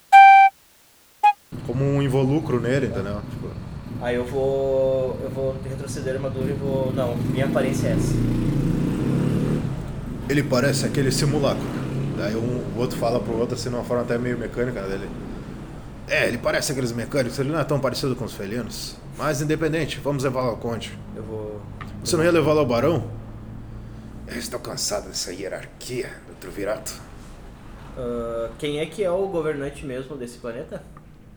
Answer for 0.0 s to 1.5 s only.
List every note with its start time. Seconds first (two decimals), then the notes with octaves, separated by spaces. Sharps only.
0.12 G5
1.23 G#5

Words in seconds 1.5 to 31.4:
Como um involucro nele, entendeu? Tipo... Aí eu vou. Eu vou retroceder a armadura e vou. Não, minha aparência é essa. Ele parece aquele simulacro. Daí um, o outro fala pro outro assim, de uma forma até meio mecânica dele. É, ele parece aqueles mecânicos, ele não é tão parecido com os felinos. Mas independente, vamos levá-lo ao conde. Eu vou. Você não ia levá-lo ao barão? Eu estou cansado dessa hierarquia do Truvirato. Uh, quem é que é o governante mesmo desse planeta?